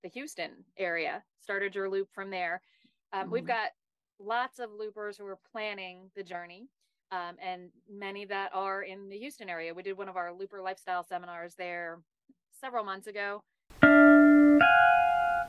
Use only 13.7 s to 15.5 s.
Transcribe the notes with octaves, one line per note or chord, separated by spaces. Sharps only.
D4 E5 F6
F5 F#5 G#5